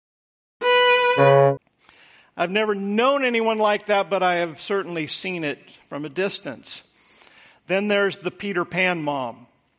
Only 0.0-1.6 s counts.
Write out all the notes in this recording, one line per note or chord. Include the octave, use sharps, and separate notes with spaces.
B4
C#3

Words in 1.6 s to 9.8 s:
I've never known anyone like that, but I have certainly seen it from a distance. Then there's the Peter Pan mom.